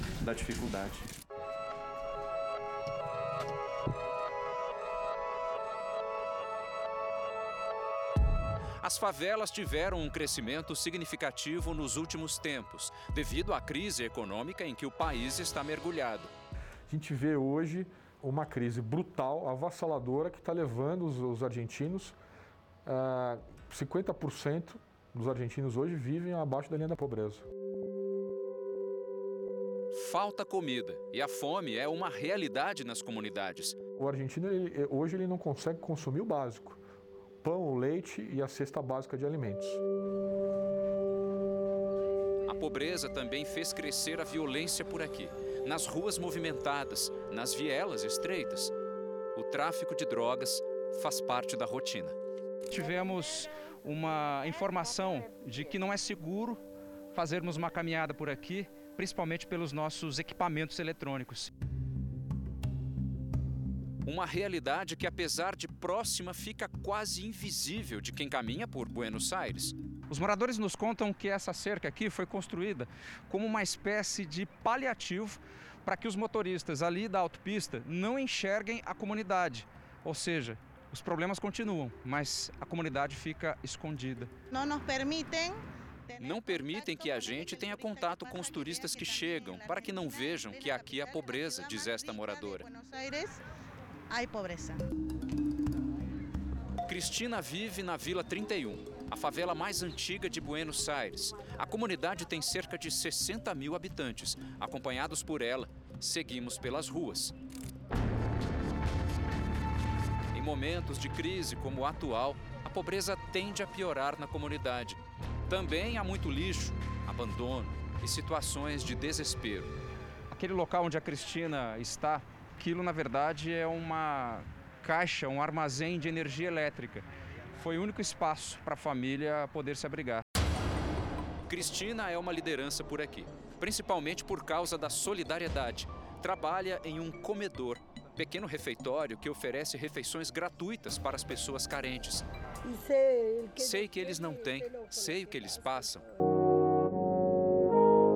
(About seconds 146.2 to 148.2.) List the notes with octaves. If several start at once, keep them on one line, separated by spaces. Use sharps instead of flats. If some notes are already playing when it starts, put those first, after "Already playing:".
Already playing: F#2 D#3 F#3 F#4
G#1 F#2 F#3
G#1 G#2 G#3 A#4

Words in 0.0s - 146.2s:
da dificuldade. As favelas tiveram um crescimento significativo nos últimos tempos, devido à crise econômica em que o país está mergulhado. A gente vê hoje uma crise brutal, avassaladora, que está levando os, os argentinos. Uh, 50% dos argentinos hoje vivem abaixo da linha da pobreza. Falta comida e a fome é uma realidade nas comunidades. O argentino ele, hoje ele não consegue consumir o básico pão, o leite e a cesta básica de alimentos. A pobreza também fez crescer a violência por aqui, nas ruas movimentadas, nas vielas estreitas. O tráfico de drogas faz parte da rotina. Tivemos uma informação de que não é seguro fazermos uma caminhada por aqui, principalmente pelos nossos equipamentos eletrônicos. Uma realidade que, apesar de próxima, fica quase invisível de quem caminha por Buenos Aires. Os moradores nos contam que essa cerca aqui foi construída como uma espécie de paliativo para que os motoristas ali da autopista não enxerguem a comunidade. Ou seja, os problemas continuam, mas a comunidade fica escondida. Não nos permitem não permitem que a gente tenha contato com os turistas que chegam, para que não vejam que aqui há pobreza, diz esta moradora há pobreza. Cristina vive na Vila 31, a favela mais antiga de Buenos Aires. A comunidade tem cerca de 60 mil habitantes. Acompanhados por ela, seguimos pelas ruas. Em momentos de crise como o atual, a pobreza tende a piorar na comunidade. Também há muito lixo, abandono e situações de desespero. Aquele local onde a Cristina está aquilo na verdade é uma caixa, um armazém de energia elétrica. Foi o único espaço para a família poder se abrigar. Cristina é uma liderança por aqui, principalmente por causa da solidariedade. Trabalha em um comedor, pequeno refeitório que oferece refeições gratuitas para as pessoas carentes. Sei que eles não têm, sei o que eles passam.